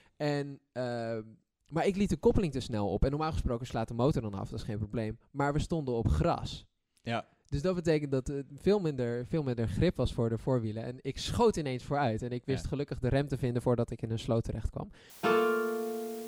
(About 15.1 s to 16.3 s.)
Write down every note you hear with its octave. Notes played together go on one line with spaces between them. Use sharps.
A3 A#3 F4 A4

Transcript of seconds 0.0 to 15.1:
En, uh, maar ik liet de koppeling te snel op. En normaal gesproken slaat de motor dan af, dat is geen probleem. Maar we stonden op gras. Ja. Dus dat betekent dat het veel minder, veel minder grip was voor de voorwielen. En ik schoot ineens vooruit. En ik wist Ja. gelukkig de rem te vinden voordat ik in een sloot terecht kwam.